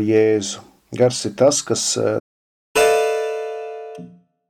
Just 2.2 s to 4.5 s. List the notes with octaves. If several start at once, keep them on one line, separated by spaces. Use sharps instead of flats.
A4 B4 D5 D#5 F5 A5